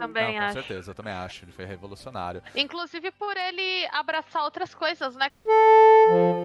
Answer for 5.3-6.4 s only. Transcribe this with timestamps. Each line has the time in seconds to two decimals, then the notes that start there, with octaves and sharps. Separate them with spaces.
5.48 A4
6.08 F3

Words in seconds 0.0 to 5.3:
Também Não, com acho. certeza, eu também acho. Ele foi revolucionário. Inclusive por ele abraçar outras coisas, né?